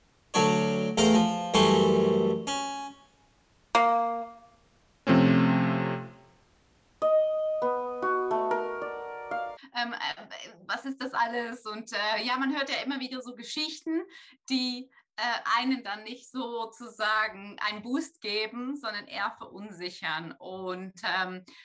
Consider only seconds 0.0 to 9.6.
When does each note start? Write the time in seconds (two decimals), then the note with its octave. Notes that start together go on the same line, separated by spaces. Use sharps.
0.34 D2 F#3 D4 C#5
0.98 E2 A2 A#4 F5 A#5
1.14 F3
1.54 F#2 E3 G3 A3 C6 C#6
2.47 C#4
3.75 A#3
5.07 C3 F3 A3 C4 C#4
7.02 D#5
7.62 B3
8.02 F#4
8.31 A3
8.51 A#4
8.82 D5
9.31 F5